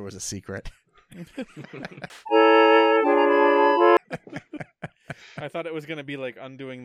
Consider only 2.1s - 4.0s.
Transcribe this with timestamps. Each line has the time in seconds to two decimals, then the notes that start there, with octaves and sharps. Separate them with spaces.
2.24 A5
2.30 E4 A4 C#5 G#5 A#5
2.96 G#5
3.02 D4 F4 G#4 C#5 G5 A5
3.15 G#5 A#5
3.26 A5 B5
3.75 F4 A4 C#5